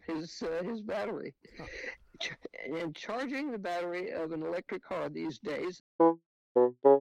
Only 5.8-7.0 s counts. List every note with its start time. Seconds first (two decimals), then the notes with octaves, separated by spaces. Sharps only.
6.00 E3
6.56 B2
6.85 C#3